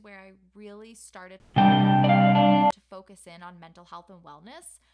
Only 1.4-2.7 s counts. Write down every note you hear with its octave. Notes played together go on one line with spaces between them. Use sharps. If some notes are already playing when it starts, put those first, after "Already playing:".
C3 G3 D4 G5
D5
F5
D4